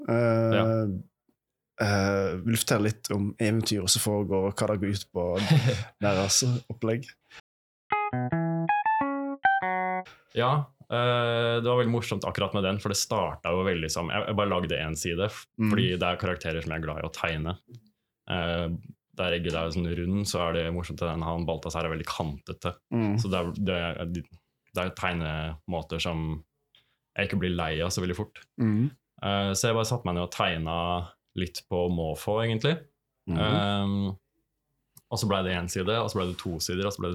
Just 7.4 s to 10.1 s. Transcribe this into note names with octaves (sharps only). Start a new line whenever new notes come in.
G#4
B2
E3
G#5
A5
C#4
G5
F#3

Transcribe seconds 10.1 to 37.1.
Ja, uh, det var veldig morsomt akkurat med den, for det starta jo veldig som Jeg, jeg bare lagde én side, Mm. fordi det er karakterer som jeg er glad i å tegne. Eh, der Egget er sånn rund, så er det morsomt at han Balthazar er veldig kantete. Mm. Så det er, det, er, det er tegnemåter som jeg ikke blir lei av så veldig fort. Mm. Uh, så jeg bare satte meg ned og tegna litt på måfå, egentlig. Mm. Um, og så ble det én side, og så ble det to sider, og så ble